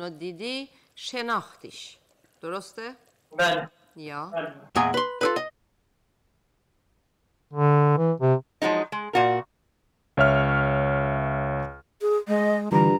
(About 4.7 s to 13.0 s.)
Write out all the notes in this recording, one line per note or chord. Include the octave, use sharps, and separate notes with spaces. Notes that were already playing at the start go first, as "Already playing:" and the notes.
E2 A#2 G#3 G#4 G#5 A#5
B4 C6
F4 A4 B4
D#5
D3
E3
C3
F3 F#3 G#3 D#4
G#3
A#2 F#4 A#4
C#2 C#5 E5 F6
G#4
G#3 D#5
G2 D3 E3 G3 F4 A#5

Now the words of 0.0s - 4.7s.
رو دیدی شناختیش درسته؟ بله Ja, بله